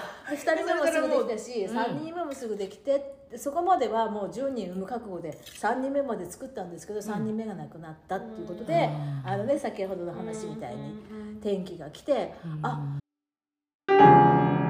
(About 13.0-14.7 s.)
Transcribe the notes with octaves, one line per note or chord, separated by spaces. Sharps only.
G4
E1 E2 C#3 F3 G#4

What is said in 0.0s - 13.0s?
じで。2人目もすぐできたしうん。3人目もすぐできてそこまではもう10人産む覚悟で3人目まで作ったんですけど3人目が亡くなったっていうことで、あのね先ほどの話みたいに転機が来て、あ